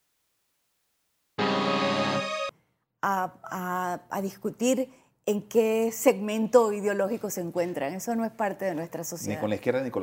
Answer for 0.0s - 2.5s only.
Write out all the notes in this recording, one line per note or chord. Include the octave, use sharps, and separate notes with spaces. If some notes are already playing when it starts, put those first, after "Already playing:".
G#2 C#3 G3 C4 G#4 C#5 D#5 D#6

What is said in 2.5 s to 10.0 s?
a, a discutir en qué segmento ideológico se encuentran. Eso no es parte de nuestra sociedad. Ni con la izquierda ni con